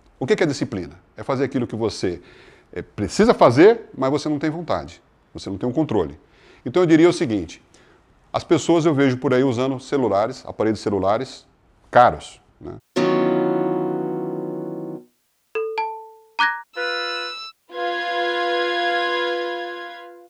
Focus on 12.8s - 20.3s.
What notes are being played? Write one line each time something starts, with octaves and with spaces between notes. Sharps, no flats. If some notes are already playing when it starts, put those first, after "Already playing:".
D#3 E3 F#3 B3 C#4 F4
A4
A5
A#5 D6 F#6 G#6 A#6
F4 B4 E6
F4 B4 F5 G#6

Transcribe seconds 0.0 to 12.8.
O que é disciplina? É fazer aquilo que você é, precisa fazer, mas você não tem vontade. Você não tem um controle. Então eu diria o seguinte: as pessoas eu vejo por aí usando celulares, aparelhos celulares caros. Né?